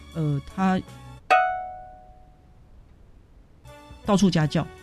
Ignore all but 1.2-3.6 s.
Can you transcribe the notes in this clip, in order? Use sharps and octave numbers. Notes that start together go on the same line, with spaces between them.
D#5 E5 F#5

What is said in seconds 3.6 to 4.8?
到处家教，